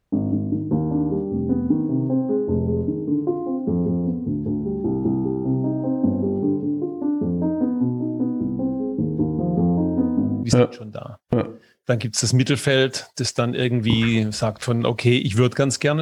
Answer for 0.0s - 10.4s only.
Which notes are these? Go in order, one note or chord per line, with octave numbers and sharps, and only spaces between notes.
G#1
G#1
D#3
D#2
D4
G3
F1
B3
D#3
C3
C4
G#3
F1
G#3
D#3
D3
F4
C4
F2
F2
B3
D2
D2
G3
C2
C2
G3
C3
D#4
C4
G1
G3
D3
D3
F4
D4
F2
D#4
B3
B2
D#4
B3
C2
C4
G#3
D#2
D#2
F3
F2
D#4
B3
G#1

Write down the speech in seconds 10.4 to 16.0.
die sind schon da. Ja. Dann gibt es das Mittelfeld, das dann irgendwie sagt von, okay, ich würde ganz gerne,